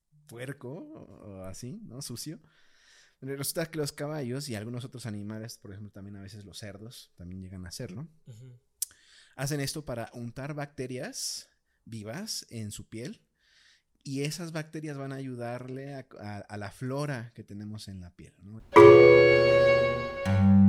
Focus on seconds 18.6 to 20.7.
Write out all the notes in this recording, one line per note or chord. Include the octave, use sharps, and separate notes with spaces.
D#2 B2 B3 F4 G#4 C#5
G2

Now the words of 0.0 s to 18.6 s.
puerco o así, ¿no? Sucio. Resulta que los caballos y algunos otros animales, por ejemplo, también a veces los cerdos, también llegan a hacerlo. Hacen esto para untar bacterias vivas en su piel y esas bacterias van a ayudarle a, la flora que tenemos en la piel, ¿no?